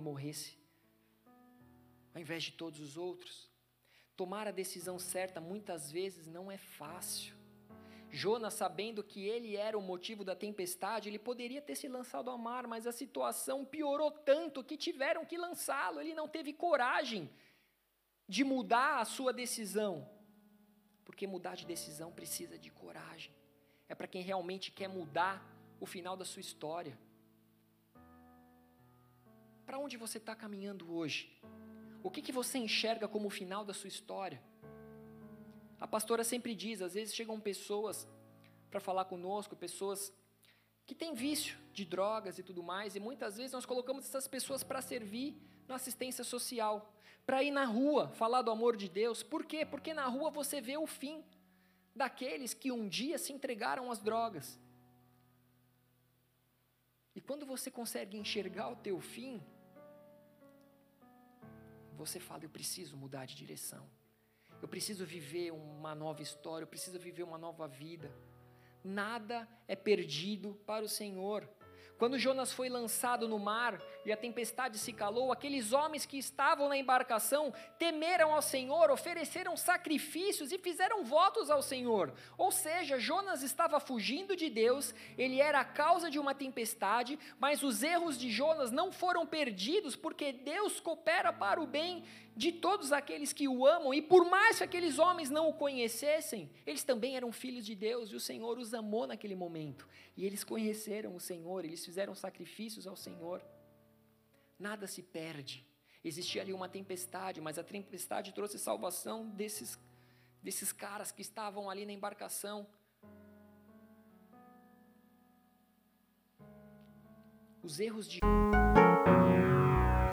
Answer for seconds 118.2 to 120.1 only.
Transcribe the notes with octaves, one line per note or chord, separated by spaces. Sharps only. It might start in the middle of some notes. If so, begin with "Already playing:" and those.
F1 G#3
A1 F#5
F3 C#4 A4 A#4
F#2 B2 F3
C#3
B1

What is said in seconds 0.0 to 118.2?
morresse, ao invés de todos os outros. Tomar a decisão certa muitas vezes não é fácil. Jonas, sabendo que ele era o motivo da tempestade, ele poderia ter se lançado ao mar, mas a situação piorou tanto que tiveram que lançá-lo. Ele não teve coragem de mudar a sua decisão. Porque mudar de decisão precisa de coragem. É para quem realmente quer mudar o final da sua história. Para onde você está caminhando hoje? O que, que você enxerga como o final da sua história? A pastora sempre diz: às vezes chegam pessoas para falar conosco, pessoas que têm vício de drogas e tudo mais, e muitas vezes nós colocamos essas pessoas para servir na assistência social, para ir na rua falar do amor de Deus. Por quê? Porque na rua você vê o fim daqueles que um dia se entregaram às drogas. E quando você consegue enxergar o teu fim, você fala: eu preciso mudar de direção. Eu preciso viver uma nova história, eu preciso viver uma nova vida. Nada é perdido para o Senhor. Quando Jonas foi lançado no mar e a tempestade se calou, aqueles homens que estavam na embarcação temeram ao Senhor, ofereceram sacrifícios e fizeram votos ao Senhor. Ou seja, Jonas estava fugindo de Deus, ele era a causa de uma tempestade, mas os erros de Jonas não foram perdidos porque Deus coopera para o bem de todos aqueles que o amam, e por mais que aqueles homens não o conhecessem, eles também eram filhos de Deus, e o Senhor os amou naquele momento, e eles conheceram o Senhor, eles fizeram sacrifícios ao Senhor. Nada se perde. Existia ali uma tempestade, mas a tempestade trouxe salvação desses, desses caras que estavam ali na embarcação. Os erros de